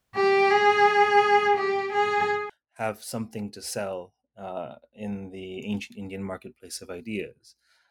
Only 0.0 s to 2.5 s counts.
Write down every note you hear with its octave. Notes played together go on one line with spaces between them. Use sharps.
G4
G#4
G4
G#4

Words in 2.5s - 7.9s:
have something to sell uh, in the ancient Indian marketplace of ideas,